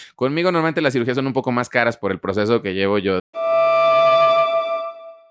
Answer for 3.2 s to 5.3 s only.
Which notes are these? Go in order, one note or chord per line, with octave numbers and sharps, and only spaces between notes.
E5 D6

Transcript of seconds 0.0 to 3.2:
Conmigo normalmente las cirugías son un poco más caras por el proceso que llevo yo